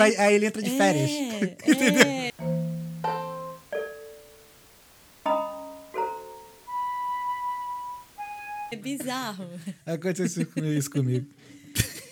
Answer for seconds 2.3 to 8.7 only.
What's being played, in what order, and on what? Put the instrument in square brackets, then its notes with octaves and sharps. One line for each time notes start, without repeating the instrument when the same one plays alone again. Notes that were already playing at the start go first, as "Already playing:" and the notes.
[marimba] E3 A#3 C5
[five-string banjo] C4 A4 G5
[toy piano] A4 D5
C#4 D#5 G5 A#5 B5 D#6
F#4 A4 C5 A#5
[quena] B5
G#5